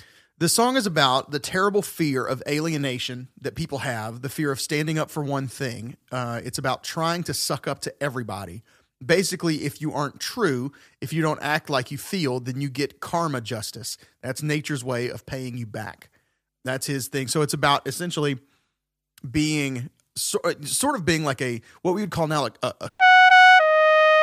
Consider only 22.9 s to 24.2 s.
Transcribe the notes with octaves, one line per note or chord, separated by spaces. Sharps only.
F#5
F#5
D#5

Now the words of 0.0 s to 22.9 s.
The song is about the terrible fear of alienation that people have, the fear of standing up for one thing. Uh, it's about trying to suck up to everybody. Basically, if you aren't true, if you don't act like you feel, then you get karma justice. That's nature's way of paying you back. That's his thing. So it's about essentially being so, sort of being like a what we would call now like a, a